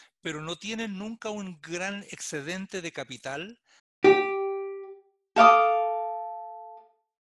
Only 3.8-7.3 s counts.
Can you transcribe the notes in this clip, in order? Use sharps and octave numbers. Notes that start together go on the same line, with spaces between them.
G4
A4 F5 D6 D#6